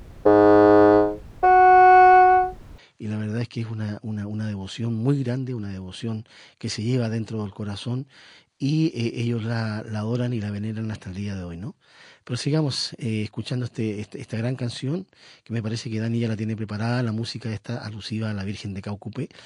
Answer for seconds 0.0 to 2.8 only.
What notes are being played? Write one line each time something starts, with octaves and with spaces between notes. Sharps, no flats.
G#2
F#4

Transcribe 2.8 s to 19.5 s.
y la verdad es que es una, una, una devoción muy grande una devoción que se lleva dentro del corazón y eh, ellos la, la, adoran y la veneran hasta el día de hoy, ¿no? Pero sigamos eh, escuchando este, este, esta gran canción, que me parece que Dani ya la tiene preparada, la música está alusiva a la Virgen de Caucupe,